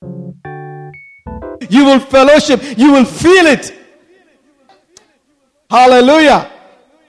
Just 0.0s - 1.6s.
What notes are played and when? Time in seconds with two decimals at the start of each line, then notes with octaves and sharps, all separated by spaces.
0.02 C#3 F3 F#3
0.45 D3 F#4 G5 A6
0.94 C#7
1.26 B1 E2 A3 B4 A5
1.42 D#4 F4 G4 B4 C5 E5